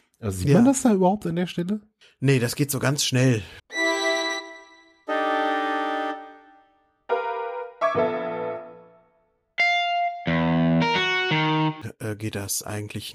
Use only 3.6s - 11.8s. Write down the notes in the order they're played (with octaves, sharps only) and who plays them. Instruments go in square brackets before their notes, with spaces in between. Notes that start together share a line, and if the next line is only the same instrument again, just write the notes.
[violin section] E4 G4 B6
[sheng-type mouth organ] D4 D#4 G4 A4 D#5
[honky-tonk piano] G4 A#4 B4 F5
E5 C#6 D6 G#6
A#1 B3 A4 E5
[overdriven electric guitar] F5
E2
A#4
F#4
D#3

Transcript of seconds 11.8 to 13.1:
äh, geht das eigentlich.